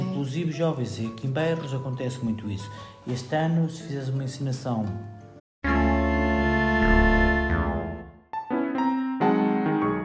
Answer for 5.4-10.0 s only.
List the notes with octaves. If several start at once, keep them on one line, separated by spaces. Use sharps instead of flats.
D2 A3 C#4 F4
C#2
D1
E2
A5
B3 C#4 E4
C4 A#5
D#3 F#3 G#3 C4 F#5 A5
D#3 G#3
B1 G#4 C#6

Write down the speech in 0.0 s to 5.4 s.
Inclusive os jovens, aqui em bairros acontece muito isso. Este ano, se fizeres uma ensinação